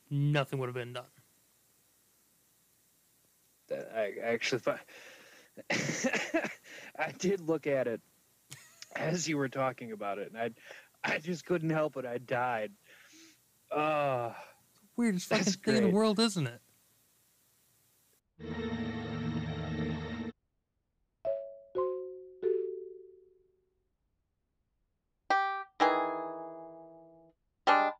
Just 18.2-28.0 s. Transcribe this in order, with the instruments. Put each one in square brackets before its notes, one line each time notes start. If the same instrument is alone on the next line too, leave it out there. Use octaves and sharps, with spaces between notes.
[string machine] E2 A2 D#3 A#3 A4 A#6
[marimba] C#5 E5
F#4 C5 C6
F#4 G4 A4
[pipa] G4
D#3 E3 G#4
G3 G#3 D4